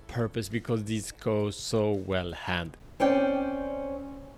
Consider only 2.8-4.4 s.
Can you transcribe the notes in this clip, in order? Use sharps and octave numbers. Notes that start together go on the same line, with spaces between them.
C4 C#4 D5 G5